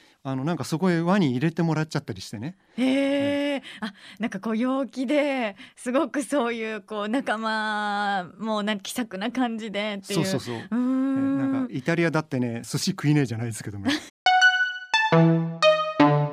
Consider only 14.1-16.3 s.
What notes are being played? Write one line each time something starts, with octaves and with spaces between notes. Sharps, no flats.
F#5
F#6
A5
E3
D#5
D3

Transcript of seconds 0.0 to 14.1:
あのなんかそこへ輪に入れてもらっちゃったりしてね。へえ、あなんかこう陽気ですごくそういうこう仲間もなん気さくな感じでっていう。そうそうそう。うんなんかイタリアだってね寿司食いねえじゃないですけども